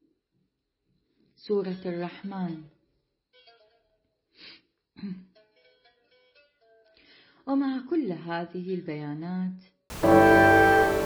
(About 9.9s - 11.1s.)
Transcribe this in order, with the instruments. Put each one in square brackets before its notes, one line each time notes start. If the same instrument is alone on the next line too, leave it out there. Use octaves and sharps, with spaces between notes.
[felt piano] G1 C#5 [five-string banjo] E4 [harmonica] G4 [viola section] A4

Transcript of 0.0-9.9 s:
سورة الرحمن ومع كل هذه البيانات